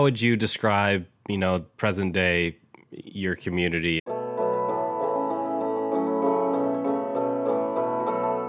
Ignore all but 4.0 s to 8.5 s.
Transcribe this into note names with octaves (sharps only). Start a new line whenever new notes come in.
B2 A3 C#5
B2 F#3 A3 B4
B4
A2 E3 A3 B3
C#3 E3 A3 C#4
C#4
A2 E3 A3 C#4
B3
A2 A3 C#4
C#4
A2 F#3 A3 C#4
B4
C#3 F#3 A3 C#5
B2 A3 C#5
E5
C#5
C#3 A3 C#5
B2 A3
A2 E3 A3 C#5
B2 A3 B4
F#4
B2 F#3 A3 A4
A4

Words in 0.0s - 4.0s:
would you describe, you know, present day your community